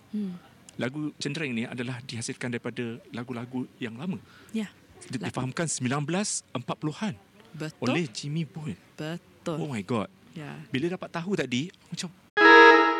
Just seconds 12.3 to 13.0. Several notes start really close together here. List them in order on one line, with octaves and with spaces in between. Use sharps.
G#4 E4 A#4